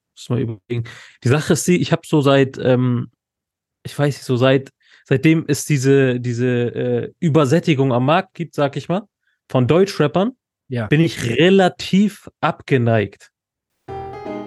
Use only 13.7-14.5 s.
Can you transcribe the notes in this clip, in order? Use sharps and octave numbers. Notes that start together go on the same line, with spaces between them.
E1 G4
G#4
B2 G#3 D#4